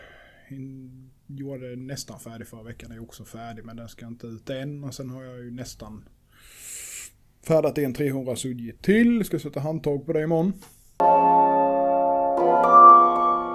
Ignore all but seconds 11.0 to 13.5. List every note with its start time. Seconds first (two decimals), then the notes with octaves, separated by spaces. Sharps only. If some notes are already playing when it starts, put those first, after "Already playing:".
Already playing: F3 G#3 C#4 A5
12.37 F3 B3 F4 B5
12.63 D6
12.89 C#6
13.16 C#6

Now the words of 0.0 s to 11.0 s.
in, gjorde nästan färdig förra veckan är också färdig. Men den ska inte ut än. Och sen har jag ju nästan färdat en 300 Sudgi till. Ska sätta handtag på det imorgon.